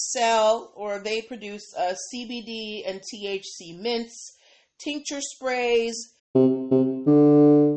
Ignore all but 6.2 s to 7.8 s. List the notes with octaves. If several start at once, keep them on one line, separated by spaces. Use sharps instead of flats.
C3
C3
D3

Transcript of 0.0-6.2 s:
sell or they produce uh, CBD and THC mints, tincture sprays,